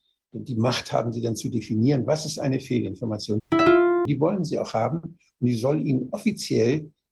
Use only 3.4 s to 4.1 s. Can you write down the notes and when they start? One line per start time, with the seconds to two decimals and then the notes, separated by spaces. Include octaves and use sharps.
3.52 E4
3.59 E5
3.66 F4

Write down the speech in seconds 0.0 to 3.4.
die Macht haben sie dann zu definieren, was ist eine Fehlinformation.